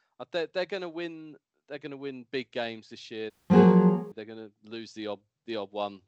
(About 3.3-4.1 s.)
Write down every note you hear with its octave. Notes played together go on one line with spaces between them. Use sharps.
F3 F#3 A#3 F#4 G#4